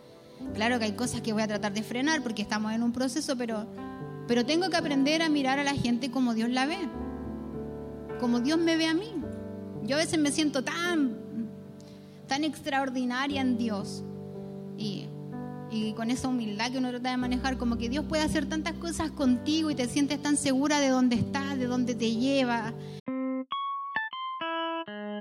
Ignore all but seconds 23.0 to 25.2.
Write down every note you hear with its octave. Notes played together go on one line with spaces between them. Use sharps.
C4
C#6
A5
C6
E4
G#3